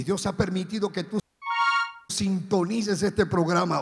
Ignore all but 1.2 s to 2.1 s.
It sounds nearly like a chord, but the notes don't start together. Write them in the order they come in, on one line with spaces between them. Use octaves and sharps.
C#6 A#5 F6